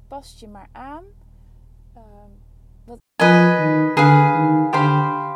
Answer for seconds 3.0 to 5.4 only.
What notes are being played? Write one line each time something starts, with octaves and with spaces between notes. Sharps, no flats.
F3 B4 D#5 G#5
D#3
D3 G#4 B4 F5
D#3
D3 G4 C5 F5 B5